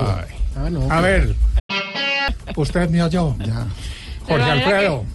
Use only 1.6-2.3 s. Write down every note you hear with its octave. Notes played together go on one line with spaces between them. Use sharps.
G3
C#4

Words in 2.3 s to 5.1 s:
usted me oyó. Jorge Alfredo.